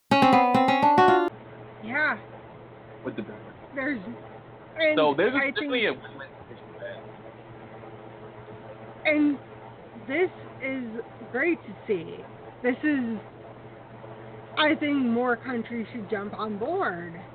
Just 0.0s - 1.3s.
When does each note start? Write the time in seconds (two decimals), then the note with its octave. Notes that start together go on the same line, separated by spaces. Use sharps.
0.11 C#4
0.22 C4
0.33 B3
0.54 C4
0.68 C#4
0.82 D4
0.98 F#4
1.08 F4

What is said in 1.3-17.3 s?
Yeah. with the business. There's and so there's I definitely think, a win-win situation and this is great to see. This is I think more countries should jump on board